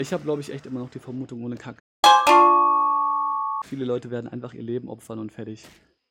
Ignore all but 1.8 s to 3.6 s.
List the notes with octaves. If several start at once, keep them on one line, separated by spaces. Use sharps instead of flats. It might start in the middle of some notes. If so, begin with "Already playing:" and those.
C5 G#5 D6
D4 F4 A5 C#6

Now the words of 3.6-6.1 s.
viele Leute werden einfach ihr Leben opfern und fertig.